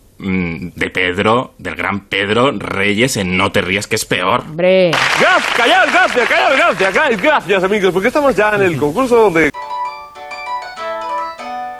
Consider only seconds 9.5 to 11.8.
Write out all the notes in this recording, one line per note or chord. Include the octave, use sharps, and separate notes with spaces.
D4 F#4 A4 B5
A5
B5
D6
D4 F#4 A4
D6
B5
F#5
A3 E4 A4 E5
B4
D5
E5
B3 D4 A4 F#5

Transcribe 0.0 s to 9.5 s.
de Pedro, del gran Pedro Reyes en No te rías que es peor. Hombre. Gracias, callad, gracias, callad, gracias, callad, gracias, amigos, porque estamos ya en el concurso de,